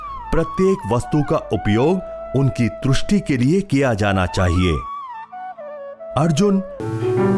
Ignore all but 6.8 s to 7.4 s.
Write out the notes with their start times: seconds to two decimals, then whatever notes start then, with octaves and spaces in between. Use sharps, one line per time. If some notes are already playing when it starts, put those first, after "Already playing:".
Already playing: A2 A3
6.88 B2
7.02 F#4
7.16 B2 G3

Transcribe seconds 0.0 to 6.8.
प्रत्येक वस्तु का उपयोग उनकी तुष्टि के लिए किया जाना चाहिए। अर्जुन